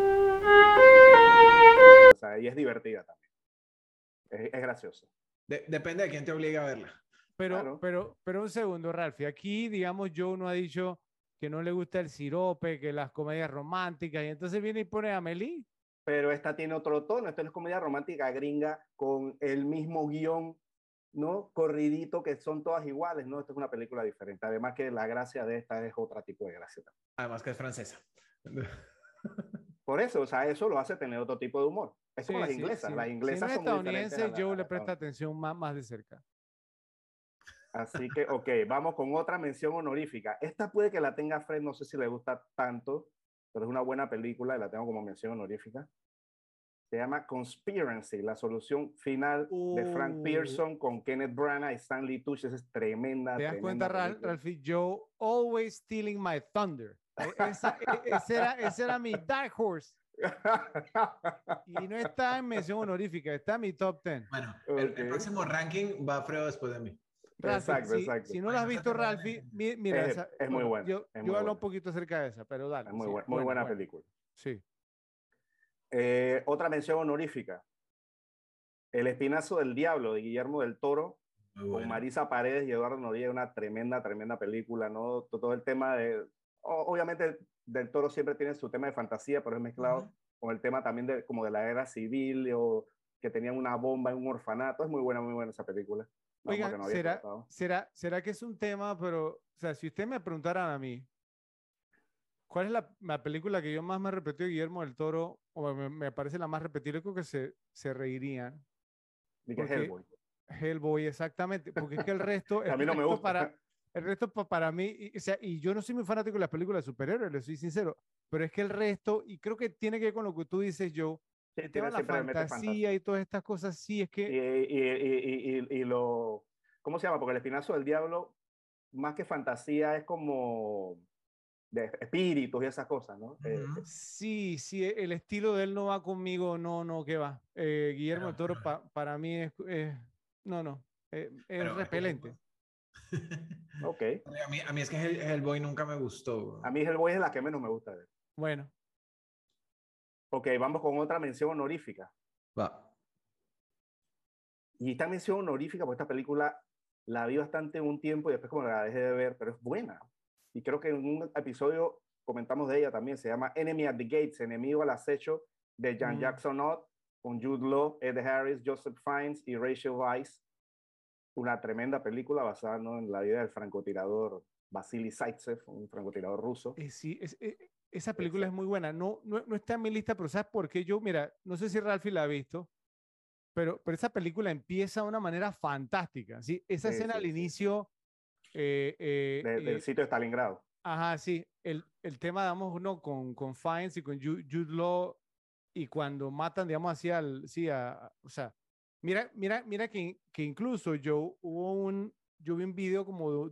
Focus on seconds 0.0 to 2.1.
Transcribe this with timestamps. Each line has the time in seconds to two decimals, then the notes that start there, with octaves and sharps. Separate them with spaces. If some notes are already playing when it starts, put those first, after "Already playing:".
Already playing: G4
0.45 G#4
0.80 C5
1.14 A#4
1.81 C5